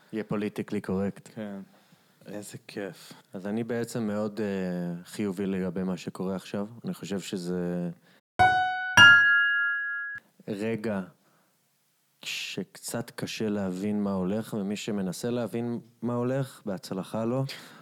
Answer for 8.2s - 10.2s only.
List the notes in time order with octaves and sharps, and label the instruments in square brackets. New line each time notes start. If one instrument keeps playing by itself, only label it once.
[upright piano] F#5
[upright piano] F6 F7 [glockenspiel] G#6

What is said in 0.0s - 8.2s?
יהיה פוליטיקלי קורקט. כן. איזה כיף. אז אני בעצם מאוד uh, חיובי לגבי מה שקורה עכשיו. אני חושב שזה